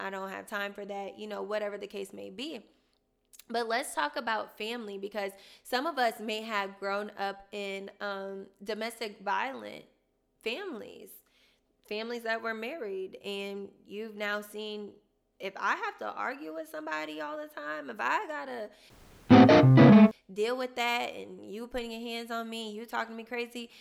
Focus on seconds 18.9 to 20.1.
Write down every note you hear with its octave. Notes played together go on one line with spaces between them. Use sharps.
A2 B3 C4 G4 F#5
D4 F4 A4 A#4 D#5
C3
C#3 A#3 B3 C#4 E4
G#3 A3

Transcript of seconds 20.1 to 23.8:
deal with that and you putting your hands on me, you talking to me crazy,